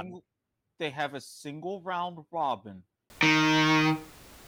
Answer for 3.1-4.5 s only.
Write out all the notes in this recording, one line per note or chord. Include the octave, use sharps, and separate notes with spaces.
D#3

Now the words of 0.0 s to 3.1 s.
single they have a single round robin.